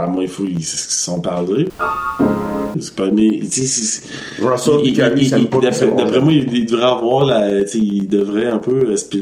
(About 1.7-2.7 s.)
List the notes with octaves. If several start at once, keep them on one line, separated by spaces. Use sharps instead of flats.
A5 C#6 D#6 F6
F2 G#2 C#3 C4